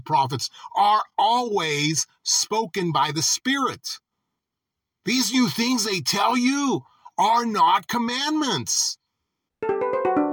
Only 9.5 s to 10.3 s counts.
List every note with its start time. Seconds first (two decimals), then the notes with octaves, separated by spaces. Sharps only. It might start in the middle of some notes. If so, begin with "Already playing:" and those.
9.63 A4
9.69 G4
9.81 B4
9.93 C5
10.05 F#4
10.17 D4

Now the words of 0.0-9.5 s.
prophets, are always spoken by the Spirit. These new things they tell you are not commandments.